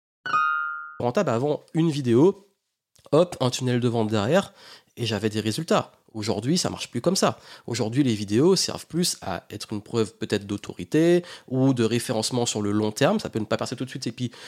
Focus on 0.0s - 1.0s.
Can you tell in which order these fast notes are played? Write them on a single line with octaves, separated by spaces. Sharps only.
F#6 F6 D#6